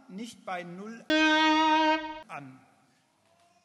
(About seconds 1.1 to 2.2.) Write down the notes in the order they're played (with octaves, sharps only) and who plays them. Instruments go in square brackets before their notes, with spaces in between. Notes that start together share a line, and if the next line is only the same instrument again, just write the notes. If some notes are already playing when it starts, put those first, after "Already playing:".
Already playing: [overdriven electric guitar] D#4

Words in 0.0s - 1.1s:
nicht bei Null